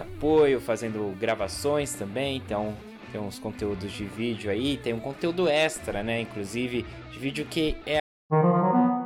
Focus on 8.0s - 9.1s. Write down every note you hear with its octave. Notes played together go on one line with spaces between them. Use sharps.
D#3
F3
F3
F#3
B3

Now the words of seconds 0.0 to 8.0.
apoio, fazendo gravações também. Então tem uns conteúdos de vídeo aí, tem um conteúdo extra, né? Inclusive, de vídeo que é